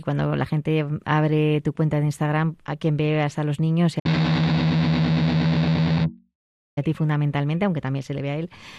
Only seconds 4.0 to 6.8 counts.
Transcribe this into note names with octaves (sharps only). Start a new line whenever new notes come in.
E2 D#3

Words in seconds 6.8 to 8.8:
a ti fundamentalmente, aunque también se le ve a él.